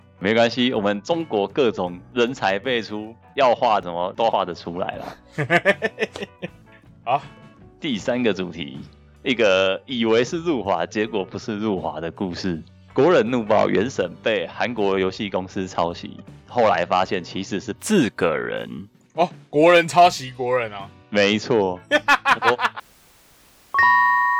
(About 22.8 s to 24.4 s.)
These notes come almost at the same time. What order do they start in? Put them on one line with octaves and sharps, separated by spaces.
C#6 A#6 B5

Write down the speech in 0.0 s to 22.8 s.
没关系，我们中国各种人才辈出，要画怎么都画得出来了。好。第三个主题，一个以为是入华，结果不是入华的故事。国人怒报，原神被韩国游戏公司抄袭，后来发现其实是自个人哦，国人抄袭国人啊，没错，我